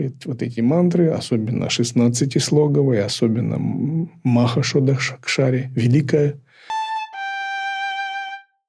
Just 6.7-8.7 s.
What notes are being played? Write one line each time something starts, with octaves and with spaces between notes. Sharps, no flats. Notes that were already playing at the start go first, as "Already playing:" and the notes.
Already playing: A5
G5